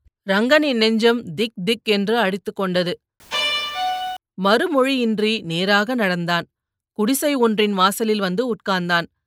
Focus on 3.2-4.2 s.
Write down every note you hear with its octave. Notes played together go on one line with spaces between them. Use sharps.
D5
F#5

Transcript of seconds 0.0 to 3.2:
ரங்கனின் நெஞ்சம் திக் திக் என்று அடித்து கொண்டது.